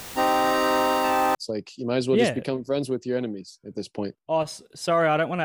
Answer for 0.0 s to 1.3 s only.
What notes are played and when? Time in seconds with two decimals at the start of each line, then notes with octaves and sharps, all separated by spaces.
0.16 C4 D#4 G4 A#5
1.04 A5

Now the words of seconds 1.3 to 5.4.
It's like you might as well Yeah. just become friends with your enemies at this point. oh, sorry, I don't want to.